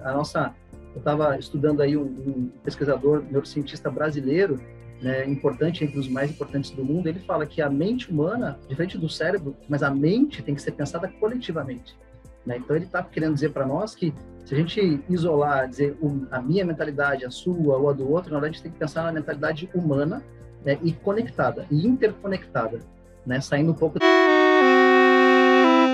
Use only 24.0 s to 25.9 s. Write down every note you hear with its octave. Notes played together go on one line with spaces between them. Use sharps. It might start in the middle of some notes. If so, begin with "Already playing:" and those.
Already playing: E4 F#4
D#4
C4
E4